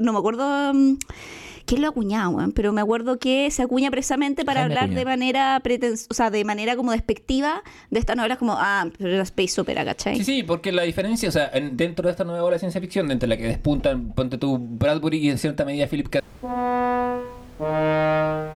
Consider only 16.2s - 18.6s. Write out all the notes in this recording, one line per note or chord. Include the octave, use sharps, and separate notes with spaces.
B3
D#3